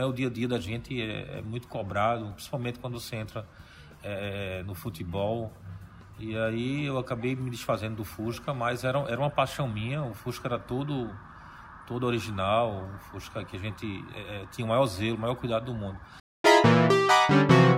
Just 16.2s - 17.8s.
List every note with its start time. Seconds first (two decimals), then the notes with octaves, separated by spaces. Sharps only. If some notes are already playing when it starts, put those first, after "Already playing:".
16.44 E4 F4 G#4 D#5 A#5 B5
16.64 A#2 E3
16.90 G4
17.09 D#5 F#5 G#5 A#5 B5 D6
17.29 D3 G3 C#4
17.49 C3 E3 F3 F#4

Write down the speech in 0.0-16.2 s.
O dia a dia da gente é, é muito cobrado, principalmente quando você entra é, no futebol. E aí eu acabei me desfazendo do Fusca, mas era, era uma paixão minha. O Fusca era todo, todo original, o Fusca que a gente é, é, tinha o maior zelo, o maior cuidado do mundo.